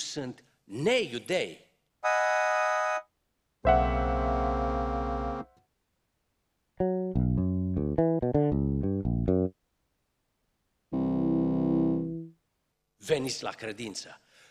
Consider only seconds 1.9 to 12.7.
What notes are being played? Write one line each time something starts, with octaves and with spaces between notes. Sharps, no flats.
D#5 F#5 G#5 B5 D#6 E6
B1 C#3 A#3 C4 C5 E5 F#5
F#3
B1
F#2
D2
E3
B2
D3
C#2
G2
A#1
F#2
C2 E3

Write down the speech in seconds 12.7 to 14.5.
veniți la credință.